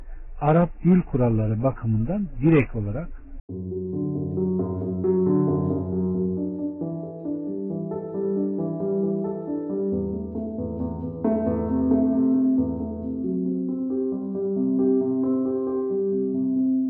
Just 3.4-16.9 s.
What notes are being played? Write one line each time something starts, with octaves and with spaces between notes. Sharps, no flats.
F#2
F#3
D3
F#2
F#3
F#2
F#2
F#3
D3
F#2
F#2
F#3
F#2
D4
D4
E3
A4
D4
G3
E3
A4
G3
D4
E3
G3
E3
A4
D4
G3
E2
A3
A3
E2
E2
E2
A3
E2
C3
A3
C3
A3
E2
A3
C3
F#3
C4
C4
G4
G3
G3
C3
G4
C3
C4
G4
G4
G3
C3
C3
C4